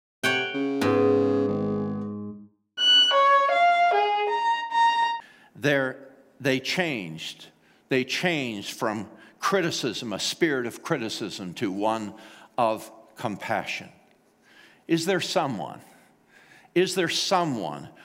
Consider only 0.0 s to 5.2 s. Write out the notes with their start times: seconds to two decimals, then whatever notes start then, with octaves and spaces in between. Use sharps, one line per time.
0.24 C3 C#5 F#5 G5
0.54 C#3
0.81 G#2 B3 G#4
1.48 G#1
2.79 F#6
3.13 C#5
3.51 F5
3.93 G#4
4.29 A#5
4.71 A#5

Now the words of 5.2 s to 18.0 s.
they changed. They changed from criticism, a spirit of criticism, to one of compassion. Is there someone? Is there someone